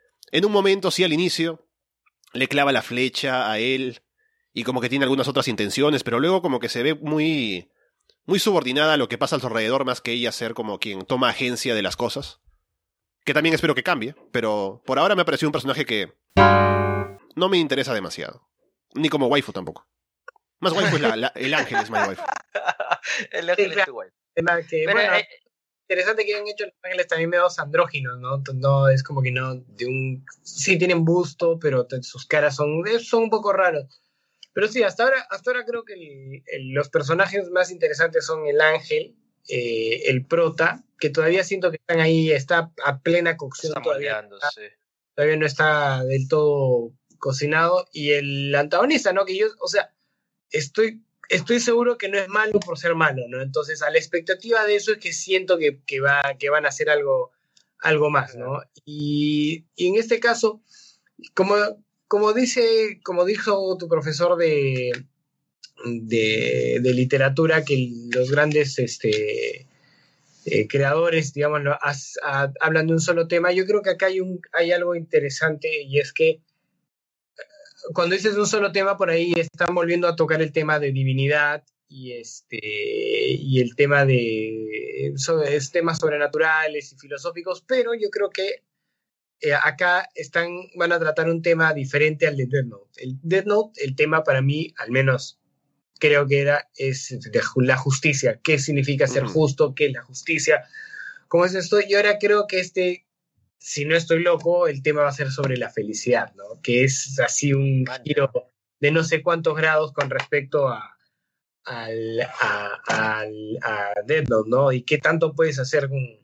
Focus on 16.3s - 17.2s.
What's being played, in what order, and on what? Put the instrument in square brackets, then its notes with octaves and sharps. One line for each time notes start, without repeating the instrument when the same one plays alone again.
[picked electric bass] G2 [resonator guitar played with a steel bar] G3 G#3 F#4 [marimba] F5 B5 F6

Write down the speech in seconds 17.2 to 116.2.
no me interesa demasiado. Ni como waifu tampoco. Más waifu es la- el ángel, es más waifu. El ángel es tu waifu. Tema que, Pero, bueno, eh, interesante que hayan hecho los ángeles también medio andróginos, ¿no? No es como que no, de un, sí tienen busto, pero te- sus caras son, son un poco raros. Pero sí, hasta ahora, hasta ahora creo que el- el- los personajes más interesantes son el ángel, eh, el prota, que todavía siento que están ahí, está a plena cocción está todavía, todavía no está del todo cocinado, y el antagonista, ¿no? Que yo, o sea, estoy, estoy seguro que no es malo por ser malo, ¿no? Entonces, a la expectativa de eso es que siento que, que, va, que van a hacer algo, algo más, ¿no? Y, y en este caso, como, como dice, como dijo tu profesor de, de, de literatura, que los grandes este, eh, creadores, digamos, hablan de un solo tema, yo creo que acá hay, un, hay algo interesante y es que cuando dices un solo tema, por ahí están volviendo a tocar el tema de divinidad y este y el tema de so- es temas sobrenaturales y filosóficos, pero yo creo que eh, acá están van a tratar un tema diferente al de Death Note. El Death Note, el tema para mí, al menos creo que era es de la justicia, qué significa ser justo, qué es la justicia, cómo es esto. Y ahora creo que este si no estoy loco, el tema va a ser sobre la felicidad, ¿no? Que es así un giro de no sé cuántos grados con respecto a, al, a, al- a Note, ¿no? Y qué tanto puedes hacer con,